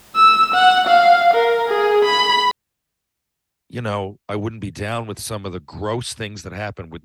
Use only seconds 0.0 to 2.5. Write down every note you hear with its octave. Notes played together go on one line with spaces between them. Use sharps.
E6
F#5
F5
A#4
G#4
B5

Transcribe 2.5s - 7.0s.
you know, I wouldn't be down with some of the gross things that happen with